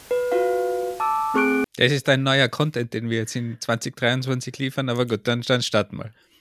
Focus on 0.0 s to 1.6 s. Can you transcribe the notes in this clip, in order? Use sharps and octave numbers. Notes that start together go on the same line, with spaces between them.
B4
F4 F#4 B4 F5
A5 D6 E6
A3 C4 G#4 C#6 F#6 D7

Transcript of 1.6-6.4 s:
Das ist ein neuer Content, den wir jetzt in 2023 liefern. Aber gut, dann, dann starten wir.